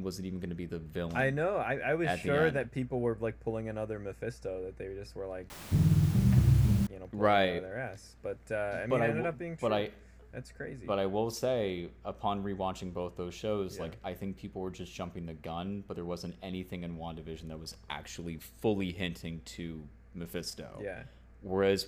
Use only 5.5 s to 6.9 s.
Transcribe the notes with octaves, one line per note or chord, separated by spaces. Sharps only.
F1 G#2 D3 E3
D#1 A1 B2 G3
C#2 G#2 C3
E1 A2 G3 G#3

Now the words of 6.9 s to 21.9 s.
you know pulling Right. out of their ass. But uh, I mean, But it I ended up being true. but I That's crazy. But I will say, upon rewatching both those shows, Yeah. like I think people were just jumping the gun, but there wasn't anything in WandaVision that was actually fully hinting to Mephisto. yeah. Whereas